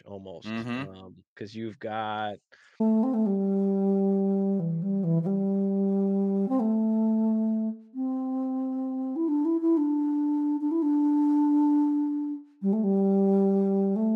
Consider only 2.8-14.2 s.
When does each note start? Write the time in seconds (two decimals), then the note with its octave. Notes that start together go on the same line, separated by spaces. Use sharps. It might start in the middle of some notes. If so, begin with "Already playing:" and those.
Already playing: A3
3.03 C4
3.14 A3
3.26 G3
4.59 E3
4.82 G3
5.04 E3
5.22 E3
5.26 G3
6.48 C4
6.60 A3
7.94 C4
9.16 E4
9.28 D4
9.45 E4
9.61 E4
9.77 D4
10.61 D4
10.71 E4
10.82 D4
12.62 G3
12.73 A3
12.83 G3
13.96 A3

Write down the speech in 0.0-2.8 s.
almost. Mm-hmm. Um, because you've got